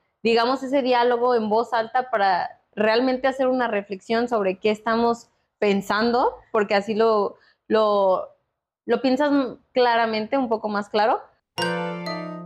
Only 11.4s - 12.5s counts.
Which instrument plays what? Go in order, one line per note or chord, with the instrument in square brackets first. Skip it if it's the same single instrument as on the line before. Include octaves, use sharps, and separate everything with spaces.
[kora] F3 [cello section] A4 D5 F5 [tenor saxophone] B4 [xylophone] A#5 G6
[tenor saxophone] D#4 [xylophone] E5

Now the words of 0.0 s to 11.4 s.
digamos ese diálogo en voz alta para realmente hacer una reflexión sobre qué estamos pensando, porque así lo, lo, lo piensas claramente, un poco más claro,